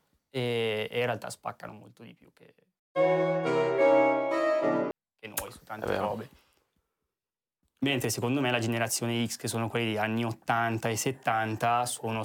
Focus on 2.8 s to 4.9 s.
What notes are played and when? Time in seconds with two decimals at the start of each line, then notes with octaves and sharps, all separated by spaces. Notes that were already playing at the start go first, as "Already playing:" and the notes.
2.95 E3 F#4 C#5
3.44 C3 E4 A#4
3.78 C#4 D#4 E4 G4 C#5
4.30 E4 D#5
4.61 B2 D3 F#3 G3 C#4 D4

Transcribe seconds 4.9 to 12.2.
che noi su tante robe. Mentre secondo me la generazione X, che sono quelli degli anni 80 e 70, sono